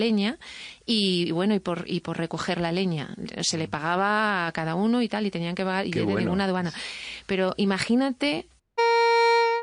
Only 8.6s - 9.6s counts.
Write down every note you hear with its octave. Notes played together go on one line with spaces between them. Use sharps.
A#4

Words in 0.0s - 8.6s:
leña y bueno y por y por recoger la leña. Se le pagaba a cada uno y tal y tenían que pagar y Qué de bueno. ninguna aduana. Pero imagínate